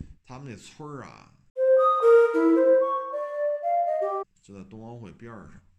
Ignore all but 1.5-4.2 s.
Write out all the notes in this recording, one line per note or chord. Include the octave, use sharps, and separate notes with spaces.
C5
D#6
A#4
E4
C5
C#6
D5
F5
D#5
G4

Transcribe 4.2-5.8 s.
就在冬奥会边上，